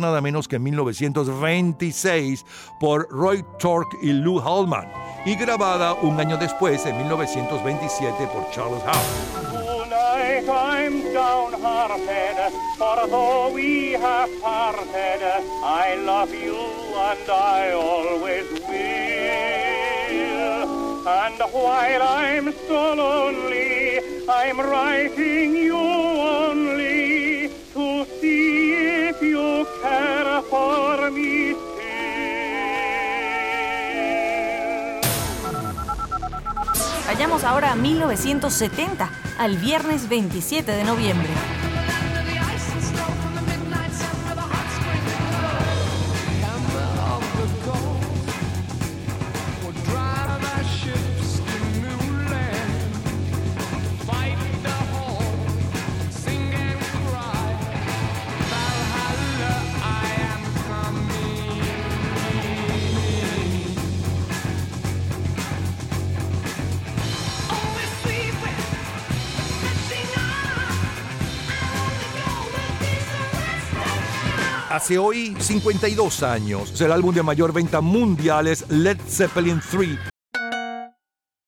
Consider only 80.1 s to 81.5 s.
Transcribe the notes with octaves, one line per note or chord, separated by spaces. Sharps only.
A#3 F#5
F#5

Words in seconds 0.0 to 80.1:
nada menos que en 1926 por Roy Tork y Lou Hallman y grabada un año después, en 1927, por Charles Howe. And while I'm so lonely, I'm writing you only to see if you care for me Vayamos ahora a 1970, al viernes 27 de noviembre. Hace hoy 52 años, el álbum de mayor venta mundial es Led Zeppelin 3,